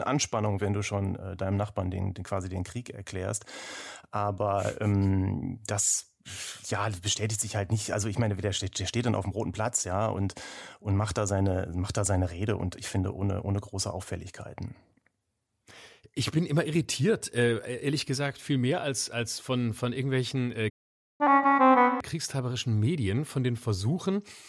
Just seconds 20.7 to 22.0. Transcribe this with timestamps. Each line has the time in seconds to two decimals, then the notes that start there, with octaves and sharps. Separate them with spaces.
21.21 D4
21.27 C#4
21.44 C#4
21.60 C4
21.76 B3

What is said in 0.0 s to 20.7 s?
Anspannung, wenn du schon äh, deinem Nachbarn den, den quasi den Krieg erklärst. Aber ähm, das ja, bestätigt sich halt nicht. Also ich meine, der steht, der steht dann auf dem roten Platz, ja, und, und macht da seine, macht da seine Rede und ich finde ohne, ohne große Auffälligkeiten. Ich bin immer irritiert, äh, ehrlich gesagt, viel mehr als, als von, von irgendwelchen äh,